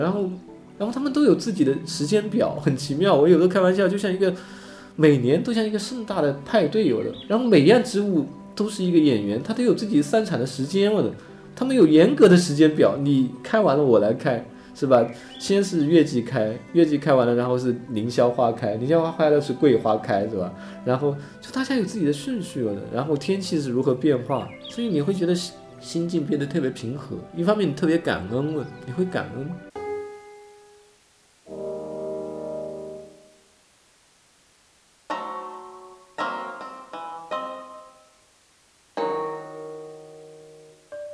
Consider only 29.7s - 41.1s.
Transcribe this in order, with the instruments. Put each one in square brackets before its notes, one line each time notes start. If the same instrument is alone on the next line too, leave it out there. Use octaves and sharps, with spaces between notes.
[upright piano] G#4
[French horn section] D#2 G3 G#3 D#4 A#4 D#5
[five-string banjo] F#3 A3 C5 A#5
F#3 A#3 C4 E5 A#5
C4
E3
C4 D#5
[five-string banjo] D#3 F#3 F#4 [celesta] E4 A#4
[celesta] D5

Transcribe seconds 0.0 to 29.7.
然后，然后他们都有自己的时间表，很奇妙。我有时候开玩笑，就像一个。每年都像一个盛大的派对有的，然后每样植物都是一个演员，他都有自己生产的时间了的，他们有严格的时间表，你开完了我来开，是吧？先是月季开，月季开完了，然后是凌霄花开，凌霄花开了是桂花开，是吧？然后就大家有自己的顺序了的，然后天气是如何变化，所以你会觉得心心境变得特别平和，一方面你特别感恩了，你会感恩，